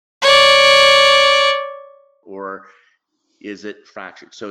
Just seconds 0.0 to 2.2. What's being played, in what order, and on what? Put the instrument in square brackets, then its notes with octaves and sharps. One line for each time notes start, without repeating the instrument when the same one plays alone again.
[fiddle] C#5 D5